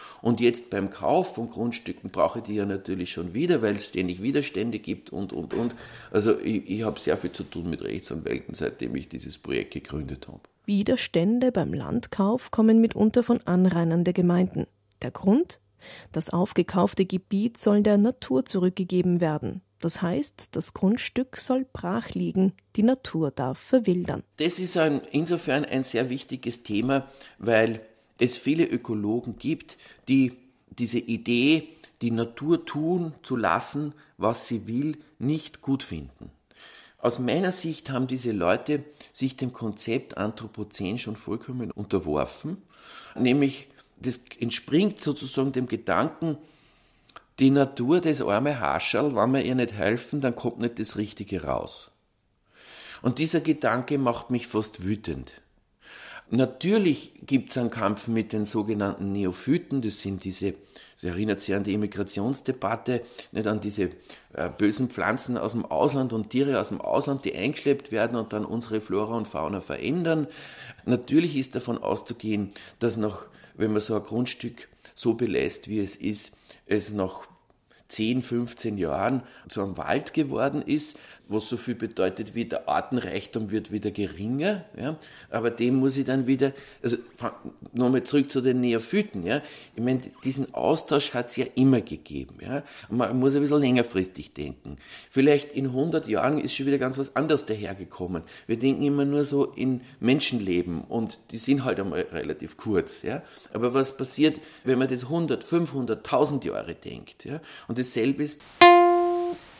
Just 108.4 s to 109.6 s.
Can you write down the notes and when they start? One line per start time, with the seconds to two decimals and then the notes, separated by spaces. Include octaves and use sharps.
108.61 F4